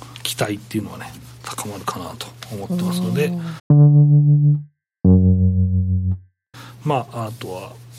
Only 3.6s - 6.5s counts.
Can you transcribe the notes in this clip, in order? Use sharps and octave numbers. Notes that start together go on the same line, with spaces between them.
D3
F#2